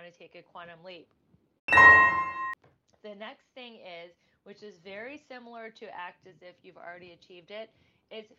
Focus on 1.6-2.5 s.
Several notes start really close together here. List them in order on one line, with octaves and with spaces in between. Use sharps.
E7 A#6 C6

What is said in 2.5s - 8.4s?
the next thing is, which is very similar to act as if you've already achieved it, is